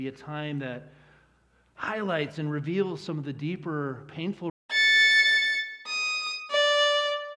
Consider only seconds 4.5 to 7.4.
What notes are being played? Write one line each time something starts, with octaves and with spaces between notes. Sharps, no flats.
A6 C#7
D#6
D5